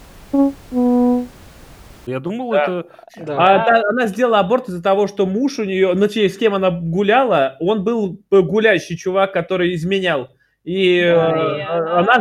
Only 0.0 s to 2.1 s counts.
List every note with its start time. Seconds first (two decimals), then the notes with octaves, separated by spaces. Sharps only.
0.33 C#4
0.73 B3